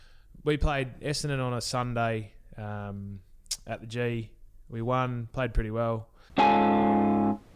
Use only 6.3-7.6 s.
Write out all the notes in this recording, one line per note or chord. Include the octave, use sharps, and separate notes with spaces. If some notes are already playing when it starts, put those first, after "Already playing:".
G#2 C#4 F4 A4 G#5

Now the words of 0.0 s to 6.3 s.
we played Essendon on a Sunday um, at the G. We won. Played pretty well.